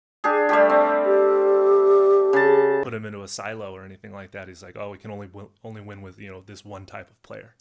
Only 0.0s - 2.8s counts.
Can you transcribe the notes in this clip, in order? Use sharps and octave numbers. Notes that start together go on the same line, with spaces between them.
D4 G4 G#4
G3 A3 G4
C4
G4
C#3 A5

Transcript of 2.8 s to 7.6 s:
put him into a silo or anything like that. He's like, oh, we can only only win with you know this one type of player.